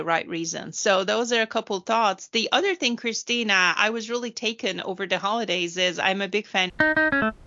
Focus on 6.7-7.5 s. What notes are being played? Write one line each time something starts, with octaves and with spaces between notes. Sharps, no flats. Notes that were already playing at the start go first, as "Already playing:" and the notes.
D#4
D#4
C#4
A3